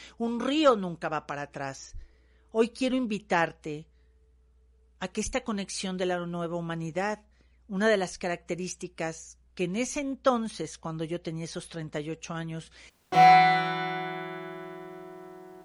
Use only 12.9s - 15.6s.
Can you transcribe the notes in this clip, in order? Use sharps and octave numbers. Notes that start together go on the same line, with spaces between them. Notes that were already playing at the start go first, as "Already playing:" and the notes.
E3 F#3 F#4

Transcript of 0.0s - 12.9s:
Un río nunca va para atrás. Hoy quiero invitarte a que esta conexión de la nueva humanidad, una de las características que en ese entonces, cuando yo tenía esos 38 años